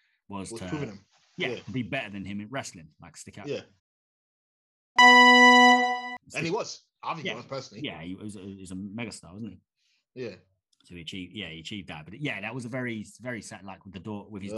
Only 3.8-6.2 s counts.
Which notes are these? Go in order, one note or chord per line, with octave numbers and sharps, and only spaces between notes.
B3 B5